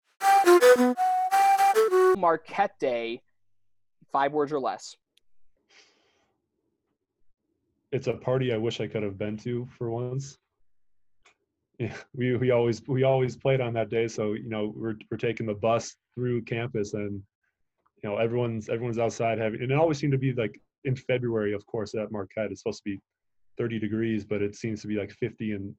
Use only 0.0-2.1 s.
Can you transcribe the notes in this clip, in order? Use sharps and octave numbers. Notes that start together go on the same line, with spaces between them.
G5
F4
B4
B3
F#5
G5
G5
A4
F#4